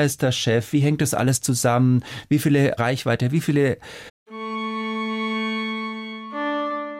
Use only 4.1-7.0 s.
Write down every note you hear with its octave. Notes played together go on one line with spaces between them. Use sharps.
A3 C#6
D4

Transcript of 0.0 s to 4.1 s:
ist der Chef? Wie hängt das alles zusammen? Wie viele Reichweite? Wie viele